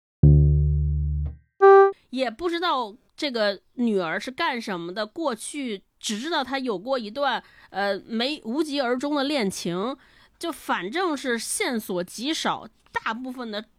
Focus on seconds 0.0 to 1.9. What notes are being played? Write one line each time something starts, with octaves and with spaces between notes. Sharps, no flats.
D2
G4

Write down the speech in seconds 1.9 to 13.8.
也不知道这个女儿是干什么的，过去只知道她有过一段呃没无疾而终的恋情，就反正是线索极少，大部分的。